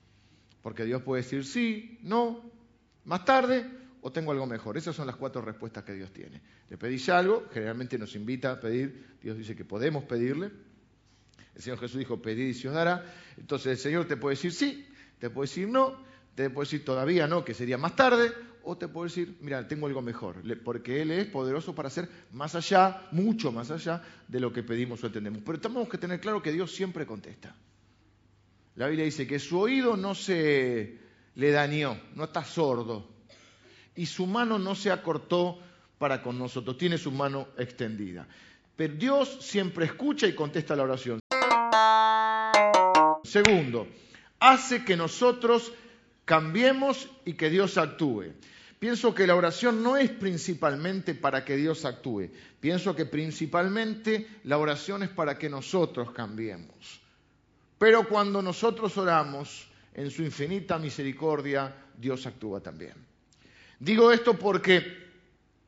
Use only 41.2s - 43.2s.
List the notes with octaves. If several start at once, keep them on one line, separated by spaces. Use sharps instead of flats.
C4
B3
A#3
A3
G#3
F#3
D#3